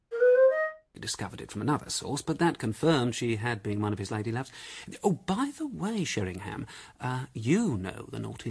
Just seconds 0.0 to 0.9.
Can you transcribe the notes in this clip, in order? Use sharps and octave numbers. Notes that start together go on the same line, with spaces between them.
A#4
B4
C5
D#5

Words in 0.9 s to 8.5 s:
discovered it from another source, but that confirmed she had been one of his lady loves. Oh, by the way, Sheringham, uh, you know the naughty